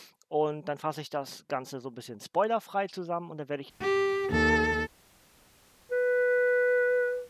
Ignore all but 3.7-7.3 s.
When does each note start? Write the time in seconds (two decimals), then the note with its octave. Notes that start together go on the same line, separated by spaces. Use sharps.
3.81 G4
4.30 D#2 A4
5.92 B4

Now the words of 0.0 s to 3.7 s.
Und dann fasse ich das Ganze so ein bisschen spoilerfrei zusammen und dann werde ich